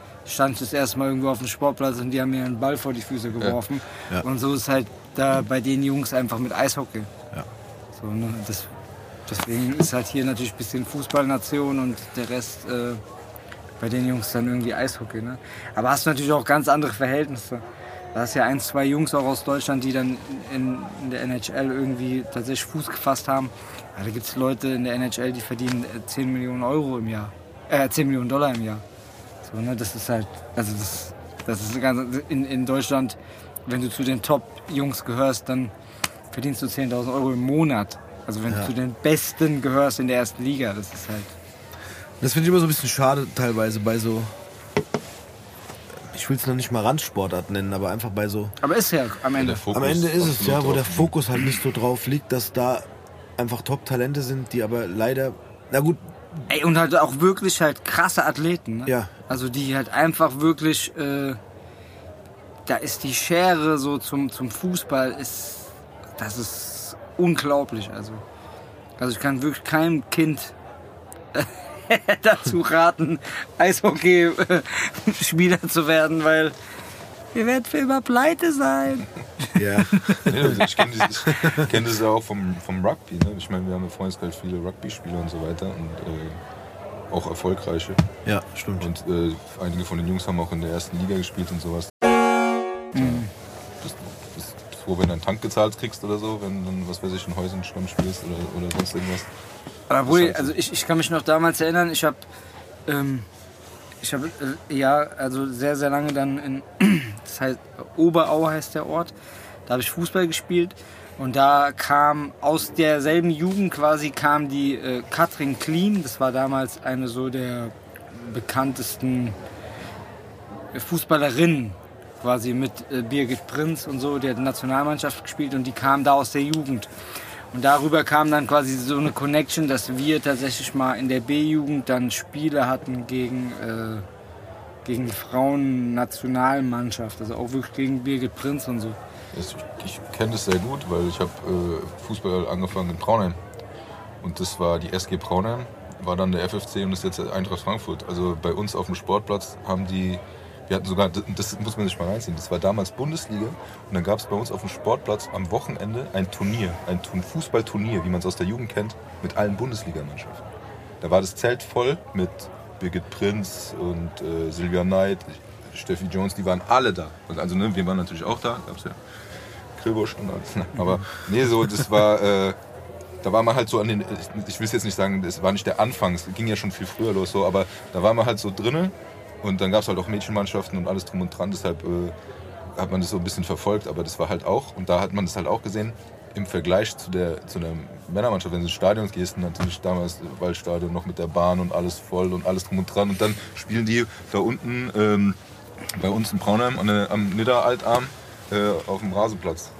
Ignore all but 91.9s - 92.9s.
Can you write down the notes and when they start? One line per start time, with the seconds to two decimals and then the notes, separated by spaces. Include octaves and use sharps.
92.02 A#3 F#4 C#5 G#5